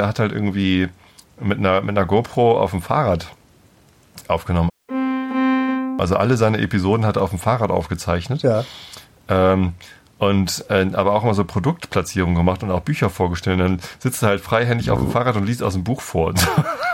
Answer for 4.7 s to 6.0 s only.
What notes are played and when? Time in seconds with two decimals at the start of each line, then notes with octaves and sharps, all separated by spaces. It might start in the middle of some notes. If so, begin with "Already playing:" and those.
4.90 C4
5.32 C4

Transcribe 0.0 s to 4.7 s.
Er hat halt irgendwie mit einer, mit einer GoPro auf dem Fahrrad aufgenommen.